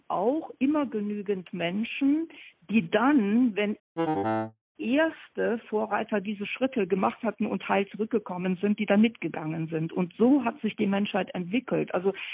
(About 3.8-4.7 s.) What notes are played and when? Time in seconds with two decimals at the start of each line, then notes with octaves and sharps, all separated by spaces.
3.98 E3
4.06 D#3
4.15 G2
4.24 A2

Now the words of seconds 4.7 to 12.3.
erste Vorreiter diese Schritte gemacht hatten und heil zurückgekommen sind, die da mitgegangen sind. Und so hat sich die Menschheit entwickelt. Also